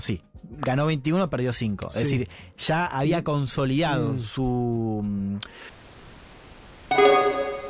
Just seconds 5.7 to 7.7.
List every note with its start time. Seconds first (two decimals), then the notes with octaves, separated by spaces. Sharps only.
6.91 F#5
6.98 G#4
7.05 C#5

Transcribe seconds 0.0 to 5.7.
Sí, ganó 21, perdió 5. Es Sí. decir, ya había consolidado Mm. su, mm,